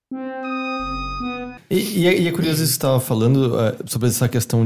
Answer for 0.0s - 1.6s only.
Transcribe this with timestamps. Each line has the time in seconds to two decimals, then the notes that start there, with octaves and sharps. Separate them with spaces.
0.11 C4
0.45 D#6
0.80 F#1
1.20 B3